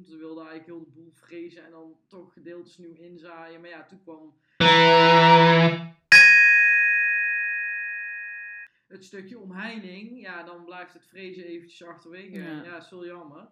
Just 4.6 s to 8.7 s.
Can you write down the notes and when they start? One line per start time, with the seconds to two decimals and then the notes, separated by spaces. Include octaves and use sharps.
4.61 E3 A#5
6.12 G#6 A#6 D#7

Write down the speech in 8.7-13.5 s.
het stukje omheining. Ja, dan blijft het frezen eventjes achterwege. Ja. Ja, is wel jammer.